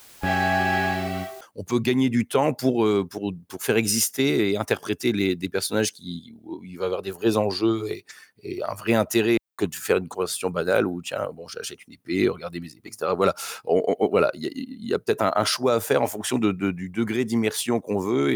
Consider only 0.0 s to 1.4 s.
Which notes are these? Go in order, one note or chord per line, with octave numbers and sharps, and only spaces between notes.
F#2 F#4 G4 E5 G#5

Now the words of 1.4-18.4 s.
on peut gagner du temps pour pour pour faire exister et interpréter les des personnages qui où il va y avoir des vrais enjeux et, un vrai intérêt que de faire une conversation banale où tiens bon j'achète une épée regardez mes épées etc voilà. Voilà. Il y a, peut-être un, choix à faire en fonction du degré d'immersion qu'on veut